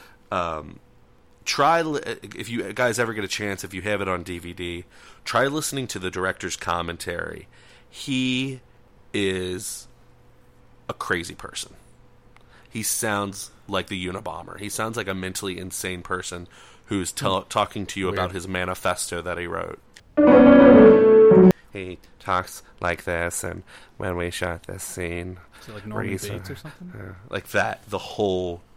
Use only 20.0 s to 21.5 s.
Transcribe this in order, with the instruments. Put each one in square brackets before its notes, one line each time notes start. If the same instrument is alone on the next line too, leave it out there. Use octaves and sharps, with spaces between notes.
[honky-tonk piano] D4
B3
C#4
C#4
B3
A3
F#3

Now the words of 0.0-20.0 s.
um, try if you guys ever get a chance if you have it on DVD try listening to the director's commentary he is a crazy person he sounds like the Unabomber he sounds like a mentally insane person who's tell talking to you about his manifesto that he wrote